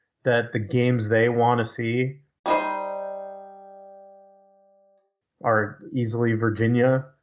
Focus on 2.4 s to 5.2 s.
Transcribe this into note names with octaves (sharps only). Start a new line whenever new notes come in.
G3 D#4 C5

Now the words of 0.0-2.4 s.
that the games they want to see